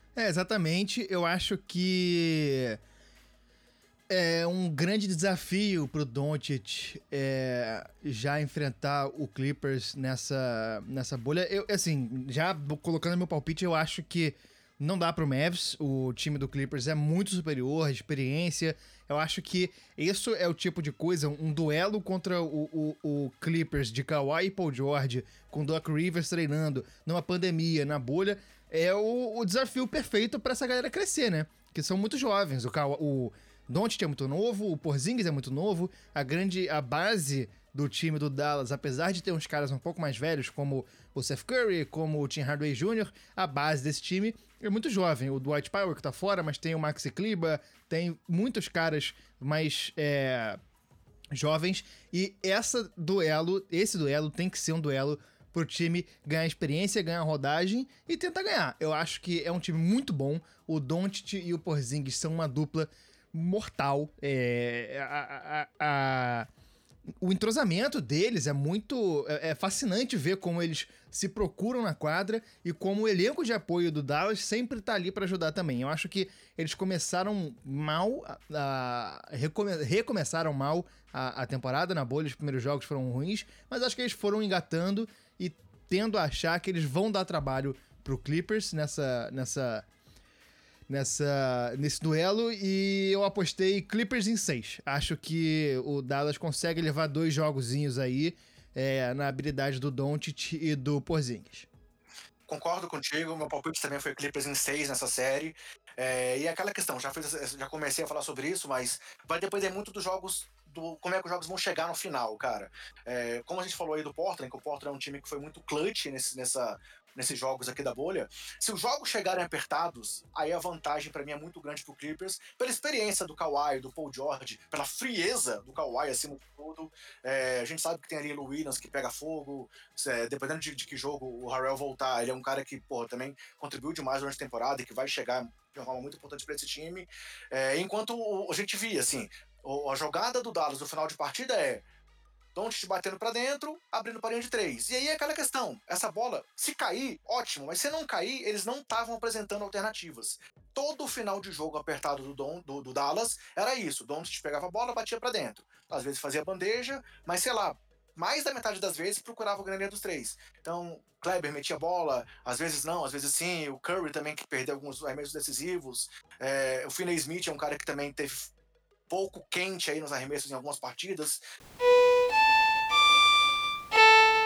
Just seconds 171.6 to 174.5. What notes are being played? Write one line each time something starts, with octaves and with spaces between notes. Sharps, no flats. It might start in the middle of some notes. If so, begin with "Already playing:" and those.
B4
A5
D6
A4